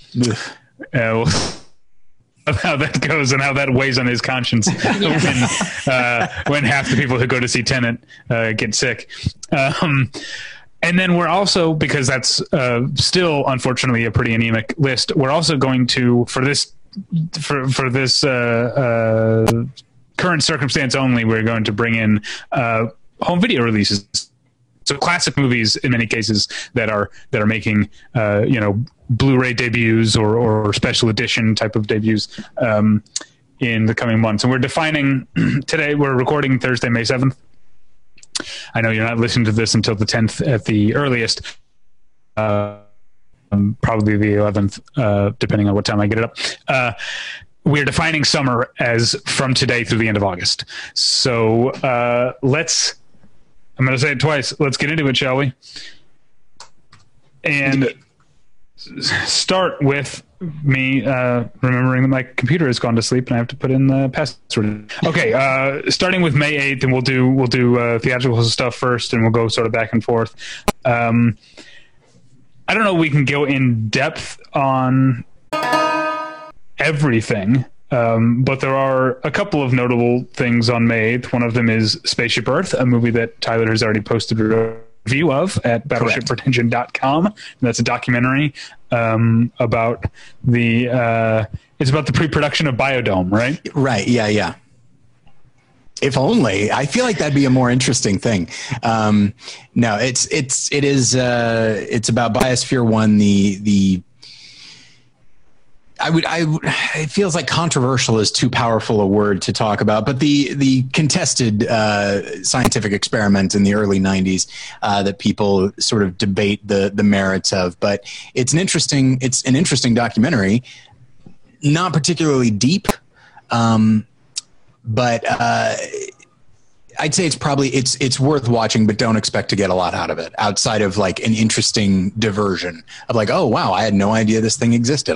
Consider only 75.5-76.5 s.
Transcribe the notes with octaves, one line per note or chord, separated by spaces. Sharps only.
D#4
B3
D#4